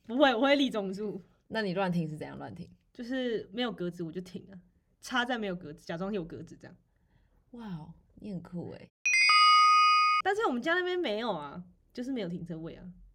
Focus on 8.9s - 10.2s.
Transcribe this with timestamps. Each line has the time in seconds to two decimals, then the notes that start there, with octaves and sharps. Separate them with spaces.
9.06 D#7
9.13 C7
9.21 C#7
9.29 D#6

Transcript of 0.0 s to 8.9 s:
不会，我会立中柱，那你乱停是怎样乱停？就是没有格子我就停啊，插在没有格子，假装有格子这样。哇哦，你很酷哎！